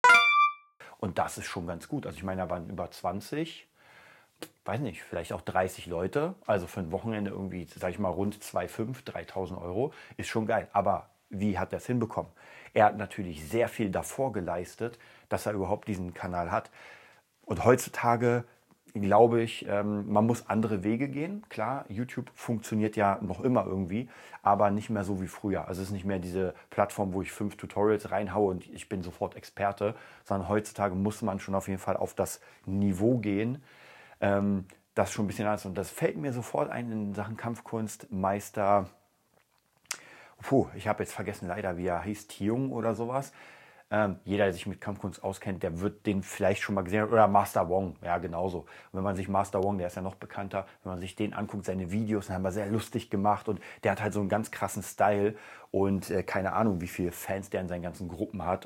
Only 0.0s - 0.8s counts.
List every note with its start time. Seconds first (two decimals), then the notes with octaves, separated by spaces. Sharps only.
0.04 B4
0.09 F5
0.14 D6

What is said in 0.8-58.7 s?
Und das ist schon ganz gut. Also ich meine, da waren über 20 weiß nicht, vielleicht auch 30 Leute, also für ein Wochenende irgendwie, sag ich mal, rund 2.500, 3.000 Euro, ist schon geil. Aber wie hat er es hinbekommen? Er hat natürlich sehr viel davor geleistet, dass er überhaupt diesen Kanal hat. Und heutzutage glaube ich, ähm, man muss andere Wege gehen. Klar, YouTube funktioniert ja noch immer irgendwie, aber nicht mehr so wie früher. Also es ist nicht mehr diese Plattform, wo ich fünf Tutorials reinhaue und ich bin sofort Experte, sondern heutzutage muss man schon auf jeden Fall auf das Niveau gehen. Ähm, das schon ein bisschen anders. Und das fällt mir sofort ein in Sachen Kampfkunst. Meister, puh, ich habe jetzt vergessen leider, wie er hieß, Tiung oder sowas. Ähm, jeder, der sich mit Kampfkunst auskennt, der wird den vielleicht schon mal gesehen haben. Oder Master Wong, ja, genauso. Und wenn man sich Master Wong, der ist ja noch bekannter, wenn man sich den anguckt, seine Videos, dann haben wir sehr lustig gemacht und der hat halt so einen ganz krassen Style und äh, keine Ahnung, wie viele Fans der in seinen ganzen Gruppen hat.